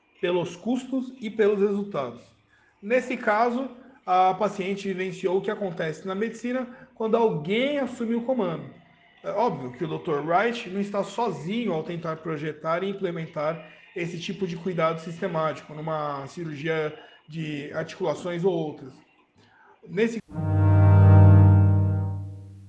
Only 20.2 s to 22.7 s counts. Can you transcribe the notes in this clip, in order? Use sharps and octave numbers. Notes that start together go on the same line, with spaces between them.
G2 D#3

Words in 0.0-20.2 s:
pelos custos e pelos resultados. Nesse caso, a paciente vivenciou o que acontece na medicina quando alguém assume o comando. É óbvio que o Dr. Wright não está sozinho ao tentar projetar e implementar esse tipo de cuidado sistemático numa cirurgia de articulações ou outras. Nesse